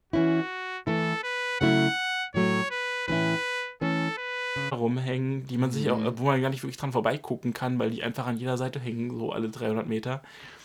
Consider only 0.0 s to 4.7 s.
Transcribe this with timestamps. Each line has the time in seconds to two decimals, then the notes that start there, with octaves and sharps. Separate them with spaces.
0.13 E3 C#4 E4 F#4
0.87 E3 A3 E4 A4
1.23 B4
1.61 C#3 F#3 A3 E4 F#5
2.34 A2 F#3 A3 C#5
2.71 B4
3.07 A2 E3 C#4 E4 B4
3.81 E3 A3 C#4 A4
4.18 B4
4.56 C#3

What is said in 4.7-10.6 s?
rumhängen, die man sich auch, mhm. wo man gar nicht wirklich dran vorbeigucken kann, weil die einfach an jeder Seite hängen, so alle 300 Meter.